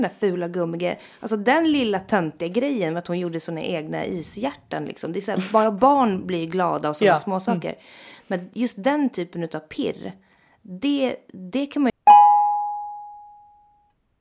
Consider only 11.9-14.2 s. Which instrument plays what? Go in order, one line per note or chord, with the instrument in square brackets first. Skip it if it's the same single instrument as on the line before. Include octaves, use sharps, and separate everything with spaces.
[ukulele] G#5 B5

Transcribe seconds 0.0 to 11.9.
där fula gummigrejen. Alltså den lilla töntiga grejen med att hon gjorde såna egna ishjärtan liksom. Det är så här, bara barn blir glada av sådana Ja. små saker. Men just den typen av pirr, det, det kan man